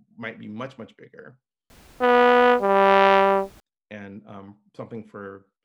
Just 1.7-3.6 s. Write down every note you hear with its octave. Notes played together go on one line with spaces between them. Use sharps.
B3
G3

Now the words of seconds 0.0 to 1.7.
might be much, much bigger